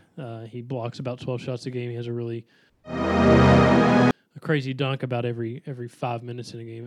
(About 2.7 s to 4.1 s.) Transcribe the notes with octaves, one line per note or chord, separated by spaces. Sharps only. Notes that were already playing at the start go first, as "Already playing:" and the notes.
E2 C3 E3 G3 A#3 D#5
B2 G#3 B3 G#5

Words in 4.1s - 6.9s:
a crazy dunk about every every five minutes in a game.